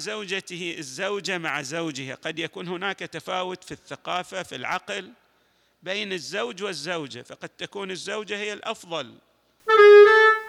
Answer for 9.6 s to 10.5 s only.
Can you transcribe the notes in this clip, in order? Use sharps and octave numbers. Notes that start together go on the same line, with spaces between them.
A4
G#4
A4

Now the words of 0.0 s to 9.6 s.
زوجته الزوجة مع زوجها. قد يكون هناك تفاوت في الثقافة في العقل بين الزوج والزوجة فقد تكون الزوجة هي الأفضل